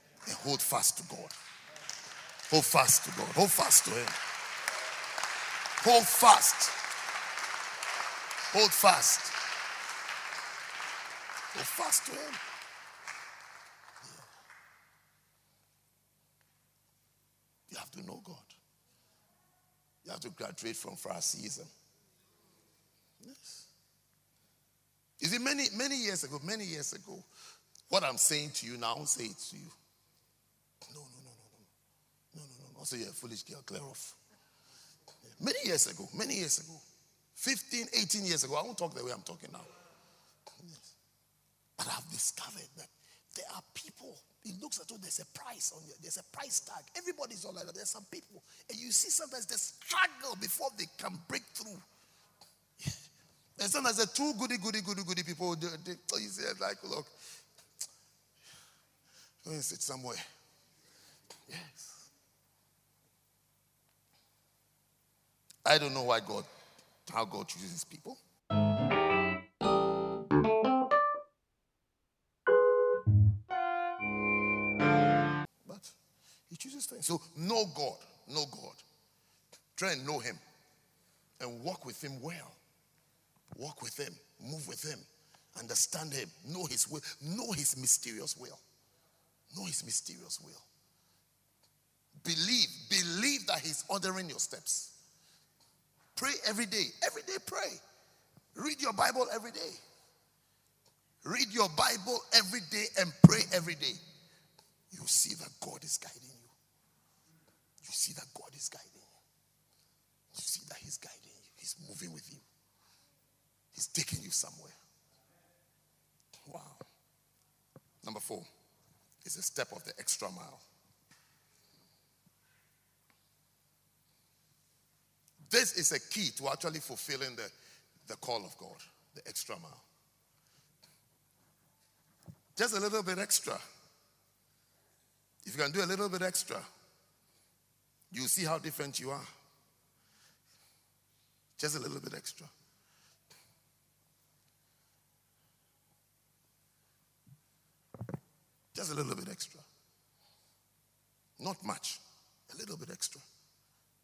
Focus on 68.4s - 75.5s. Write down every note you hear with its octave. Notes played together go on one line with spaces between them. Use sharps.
G#2 D#3 A3 E5
A#2 D3 C4
E2 B3 D#4 G4 G#4 A#4 E5
F#2 E4
A1 G3 D#6
D2
A3
C4
D5
G#4 B4 C6 F#6
F2 G#2
F4 F#5
C#2 G#2 C6 D7
D3 F3 F5